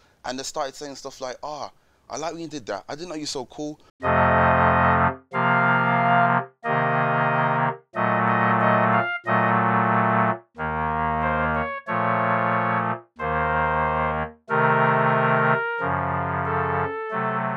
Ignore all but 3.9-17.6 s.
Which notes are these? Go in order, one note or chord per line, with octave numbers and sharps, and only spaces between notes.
F2 C3 F3 A3 D#5
C3 F3 A#3 F5
C3 D#3 A#3 D#5
A#2 F#3 A3 D#5
D#5
D#5
F5
A#2 F#3 A3 D#5
D#2 D#3 A#3
C5
C#5
A#2 F3 A3 C#5
D#2 D#3 A#3 C5
C3 D#3 A3 A#4
F#2 C#3 F3
A4
C3 F#3 A3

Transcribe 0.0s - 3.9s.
and they started saying stuff like, "Ah, I like when you did that. I didn't know you're so cool.